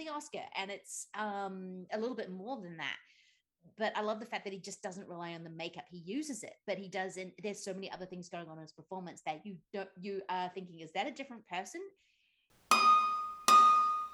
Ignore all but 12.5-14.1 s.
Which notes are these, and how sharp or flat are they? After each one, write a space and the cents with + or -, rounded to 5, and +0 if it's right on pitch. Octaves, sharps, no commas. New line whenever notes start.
D#6 -10
D#6 -15